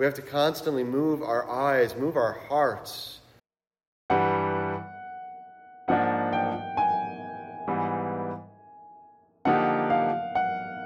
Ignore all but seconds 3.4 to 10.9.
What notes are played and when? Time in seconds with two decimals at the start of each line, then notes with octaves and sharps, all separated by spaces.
4.10 G2 E3 G3 F#5
5.88 G#2 F3 A#3 D4 F#5
6.33 G5
6.77 G#5
7.67 G#2 E3 G3 B3
9.45 D3 F3 A#3 D#4 G4 F#5
9.90 F5
10.35 F#5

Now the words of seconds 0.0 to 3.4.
have to constantly move our eyes, move our hearts